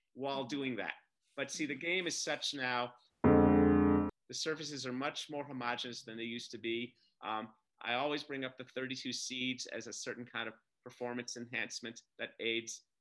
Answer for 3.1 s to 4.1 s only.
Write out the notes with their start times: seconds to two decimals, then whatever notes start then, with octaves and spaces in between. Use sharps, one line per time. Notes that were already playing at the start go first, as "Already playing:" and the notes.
3.24 F2 D3 G#3